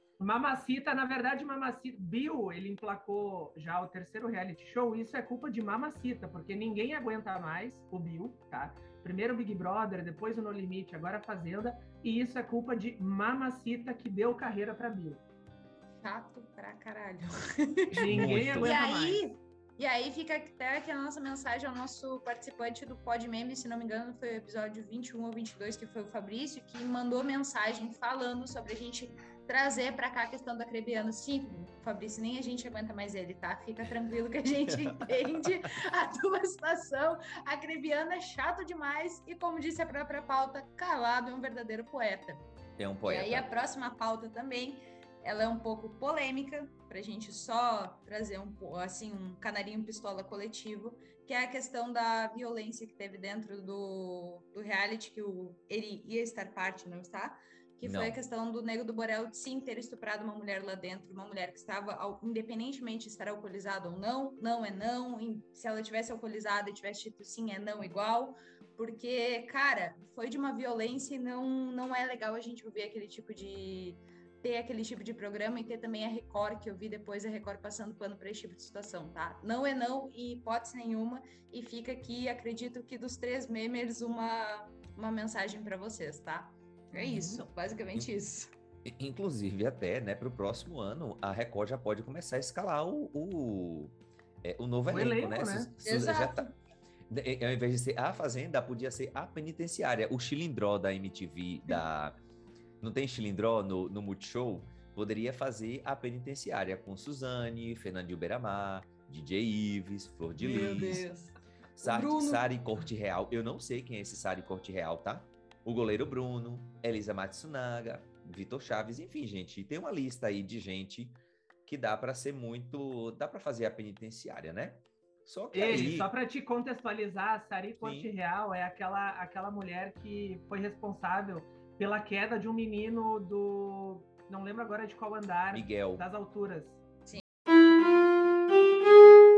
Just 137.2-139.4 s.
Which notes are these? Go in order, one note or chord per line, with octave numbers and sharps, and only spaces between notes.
E4
F4
G4
G#4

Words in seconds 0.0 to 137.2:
Mamacita, na verdade, Mamacita, Bill, ele emplacou já o terceiro reality show, isso é culpa de Mamacita, porque ninguém aguenta mais o Bill, tá? Primeiro Big Brother, depois o No Limite, agora a Fazenda, e isso é culpa de Mamacita que deu carreira para Bill. Chato pra caralho. Ninguém aguenta e aí, mais. E aí fica até que a nossa mensagem ao nosso participante do Pod Meme, se não me engano, foi o episódio 21 ou 22, que foi o Fabrício, que mandou mensagem falando sobre a gente trazer para cá a questão do acrebiano. Sim, Fabrício, nem a gente aguenta mais ele, tá? Fica tranquilo que a gente entende a tua situação. Acrebiano é chato demais e, como disse a própria pauta, calado é um verdadeiro poeta. É um poeta. E aí a próxima pauta também ela é um pouco polêmica, para a gente só trazer um, assim, um canarinho pistola coletivo, que é a questão da violência que teve dentro do, do reality, que o, ele ia estar parte, não está? Que não. foi a questão do Nego do Borel sim ter estuprado uma mulher lá dentro, uma mulher que estava, independentemente de estar alcoolizada ou não, não é não, se ela tivesse alcoolizada e tivesse dito sim é não igual, porque, cara, foi de uma violência e não, não é legal a gente ouvir aquele tipo de ter aquele tipo de programa e ter também a Record, que eu vi depois a Record passando pano para esse tipo de situação, tá? Não é não e hipótese nenhuma. E fica aqui, acredito que dos três memers, uma, uma mensagem para vocês, tá? É isso, basicamente isso. Inclusive, até né, para o próximo ano, a Record já pode começar a escalar o, o, é, o novo o elenco, elenco, né? né? Exato. Já tá, ao invés de ser a Fazenda, podia ser a penitenciária. O Chilindró da MTV, da. Não tem Chilindró no, no Multishow? Poderia fazer a penitenciária com Suzane, Fernandinho Beiramar, DJ Ives, Flor de Meu Lis. Deus. Sari, Sari Corte Real. Eu não sei quem é esse Sari Corte Real, tá? O goleiro Bruno, Elisa Matsunaga, Vitor Chaves, enfim, gente, tem uma lista aí de gente que dá para ser muito, dá para fazer a penitenciária, né? Só que Ele, aí... só para te contextualizar, a Sari Corte Real é aquela aquela mulher que foi responsável pela queda de um menino do não lembro agora de qual andar Miguel. das alturas. Sim.